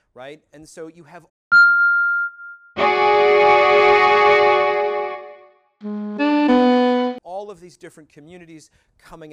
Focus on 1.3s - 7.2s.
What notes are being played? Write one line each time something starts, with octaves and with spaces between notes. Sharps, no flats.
F6
F#4 G#4 D5
G#3
D4
B3